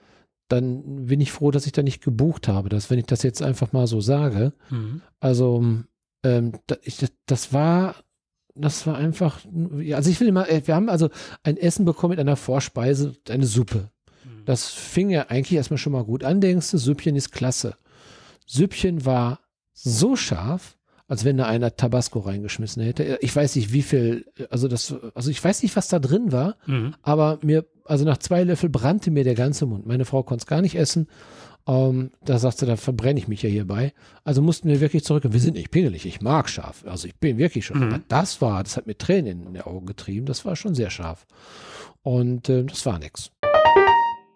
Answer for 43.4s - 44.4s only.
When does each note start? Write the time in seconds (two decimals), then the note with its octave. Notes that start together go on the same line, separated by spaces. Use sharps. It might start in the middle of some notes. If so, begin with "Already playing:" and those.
43.43 D5
43.54 D#5
43.65 A#5
43.76 G4
43.87 A#5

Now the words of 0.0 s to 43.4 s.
dann bin ich froh, dass ich da nicht gebucht habe, dass wenn ich das jetzt einfach mal so sage. Mhm. Also, ähm, das, ich, das war das war einfach, also ich will immer, äh, wir haben also ein Essen bekommen mit einer Vorspeise, eine Suppe. Mhm. Das fing ja eigentlich erstmal schon mal gut an, denkst du, Süppchen ist klasse. Süppchen war so scharf, als wenn da einer Tabasco reingeschmissen hätte. Ich weiß nicht, wie viel, also das, also ich weiß nicht, was da drin war, mhm. aber mir, also nach zwei Löffel brannte mir der ganze Mund. Meine Frau konnte es gar nicht essen ähm, da sagst du, da verbrenne ich mich ja hierbei. Also mussten wir wirklich zurück. Wir sind nicht pingelig, ich mag scharf. Also ich bin wirklich schon. Mhm. Aber das war, das hat mir Tränen in die Augen getrieben. Das war schon sehr scharf. Und äh, das war nix.